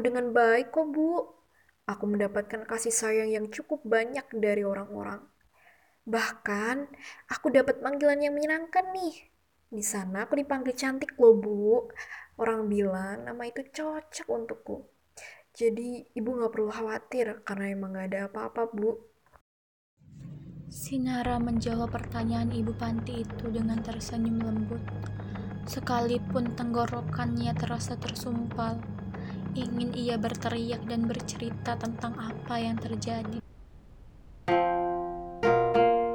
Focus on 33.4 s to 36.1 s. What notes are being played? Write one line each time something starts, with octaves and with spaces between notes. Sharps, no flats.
F3 C4
B2 F4 A#4
A#3 F4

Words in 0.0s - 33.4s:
dengan baik kok, Bu. Aku mendapatkan kasih sayang yang cukup banyak dari orang-orang. Bahkan, aku dapat panggilan yang menyenangkan nih. Di sana aku dipanggil cantik loh, Bu. Orang bilang nama itu cocok untukku. Jadi, ibu gak perlu khawatir karena emang gak ada apa-apa, Bu. Sinara menjawab pertanyaan Ibu Panti itu dengan tersenyum lembut. Sekalipun tenggorokannya terasa tersumpal, ingin ia berteriak dan bercerita tentang apa yang terjadi